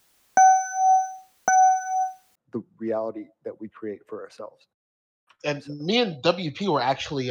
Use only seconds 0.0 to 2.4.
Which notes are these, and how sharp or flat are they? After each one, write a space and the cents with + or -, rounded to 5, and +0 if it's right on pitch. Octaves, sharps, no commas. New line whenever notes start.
F#5 +35
F#5 +25